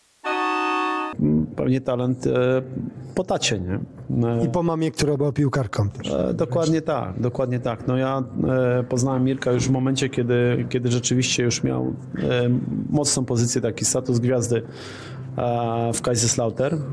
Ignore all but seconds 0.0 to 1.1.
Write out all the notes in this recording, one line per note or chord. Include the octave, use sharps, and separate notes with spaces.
C#4 D#4 F#4 D#5 A5